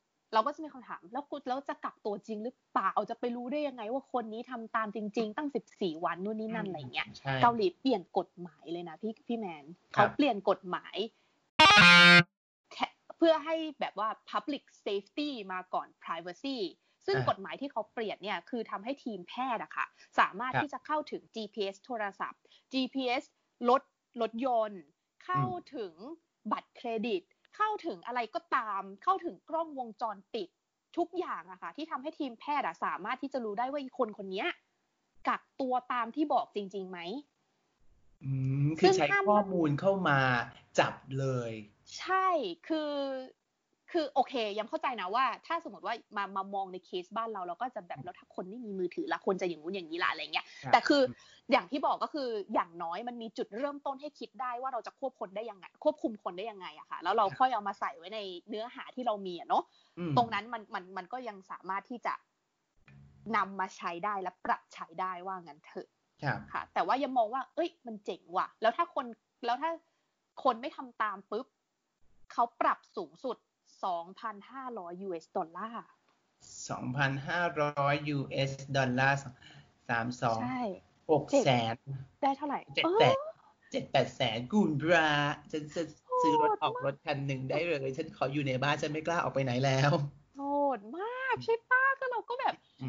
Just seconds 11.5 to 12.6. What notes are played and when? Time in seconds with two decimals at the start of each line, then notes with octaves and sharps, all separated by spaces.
11.60 D#4
11.65 G4
11.71 G#4
11.76 G#3
11.82 F3